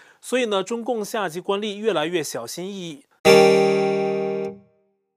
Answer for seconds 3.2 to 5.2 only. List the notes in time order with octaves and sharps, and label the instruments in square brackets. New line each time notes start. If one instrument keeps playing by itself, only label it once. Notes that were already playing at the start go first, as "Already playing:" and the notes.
[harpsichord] D#3 G3 C#4 A5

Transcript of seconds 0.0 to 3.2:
所以呢，中共下级官吏越来越小心翼翼。